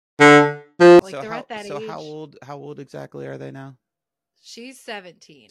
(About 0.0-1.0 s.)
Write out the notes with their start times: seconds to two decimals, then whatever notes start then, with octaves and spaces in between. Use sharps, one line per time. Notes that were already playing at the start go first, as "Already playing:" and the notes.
0.20 D3
0.80 F3